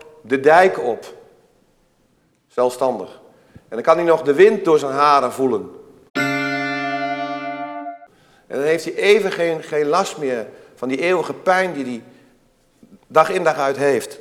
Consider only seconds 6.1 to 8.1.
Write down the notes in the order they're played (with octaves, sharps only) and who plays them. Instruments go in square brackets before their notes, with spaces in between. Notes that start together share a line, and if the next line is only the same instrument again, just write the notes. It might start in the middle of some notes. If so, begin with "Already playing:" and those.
[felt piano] C#3 [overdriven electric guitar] D4 [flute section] F5 [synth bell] F6 F#6 C7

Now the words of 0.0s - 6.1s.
de dijk op. Zelfstandig. En dan kan hij nog de wind door zijn haren voelen.